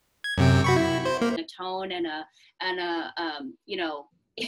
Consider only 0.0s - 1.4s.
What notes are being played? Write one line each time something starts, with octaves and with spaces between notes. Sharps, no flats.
G#6
F#2 C3 G5
F#4 B5 C#6
E4
C5
A#3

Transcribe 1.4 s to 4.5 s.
a tone and a and a um, you know